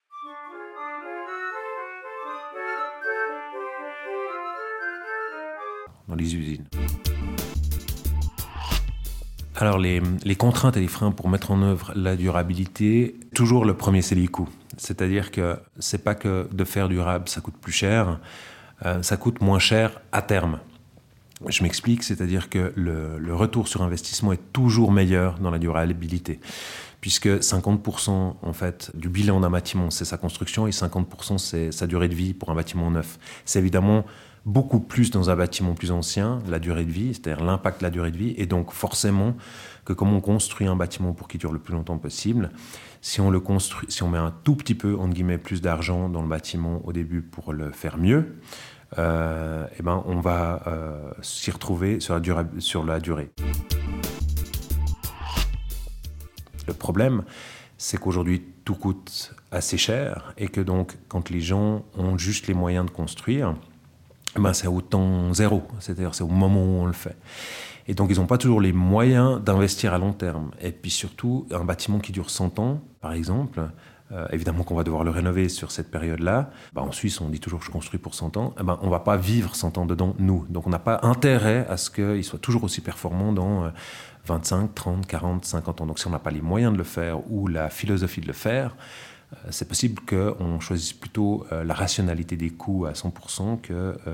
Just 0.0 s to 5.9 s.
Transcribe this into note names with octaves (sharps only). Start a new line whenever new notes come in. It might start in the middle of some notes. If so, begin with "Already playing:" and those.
D6
D4 C#6
C#6
F4 G#4 C#5 D6
D4 D#6
F4 G#4 C#5
F#4 E6
A4 C5
F#4
A4 C5
D6
D4 D#6
F#4 A4 C#5
F6
D4 E6
F#4 A4 C#5 G6
G6
D4
G4 C5
D4
G4 C5
F4 E6
E6
A4 C#5 F6
F4 G6
F#6
A4 C#5 G6
F6
D#4
G#4 C5 D6
D#6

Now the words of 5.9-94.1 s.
dans les usines. Alors les, les, contraintes et les freins pour mettre en œuvre la durabilité, toujours le premier c'est les coûts. C'est-à-dire que c'est pas que de faire durable ça coûte plus cher, euh, ça coûte moins cher à terme. Je m'explique, c'est-à-dire que le, retour sur investissement est toujours meilleur dans la durabilité puisque 50% en fait du bilan d'un bâtiment c'est sa construction et 50% c'est sa durée de vie pour un bâtiment neuf. C'est évidemment beaucoup plus dans un bâtiment plus ancien, la durée de vie, c'est-à-dire l'impact de la durée de vie, et donc forcément que comme on construit un bâtiment pour qu'il dure le plus longtemps possible, si on le construit, si on met un tout petit peu entre guillemets plus d'argent dans le bâtiment au début pour le faire mieux, euh, eh ben on va euh, s'y retrouver sur la, sur la durée. Le problème, c'est qu'aujourd'hui, tout coûte assez cher et que donc, quand les gens ont juste les moyens de construire, ben c'est zéro, c'est-à-dire c'est au moment où on le fait. Et donc, ils n'ont pas toujours les moyens d'investir à long terme. Et puis surtout, un bâtiment qui dure 100 ans, par exemple, euh, évidemment qu'on va devoir le rénover sur cette période-là. Bah, en Suisse, on dit toujours que je construis pour 100 ans. Eh ben, on ne va pas vivre 100 ans dedans, nous. Donc on n'a pas intérêt à ce qu'il soit toujours aussi performant dans 25, 30, 40, 50 ans. Donc si on n'a pas les moyens de le faire ou la philosophie de le faire, euh, c'est possible qu'on choisisse plutôt euh, la rationalité des coûts à 100% que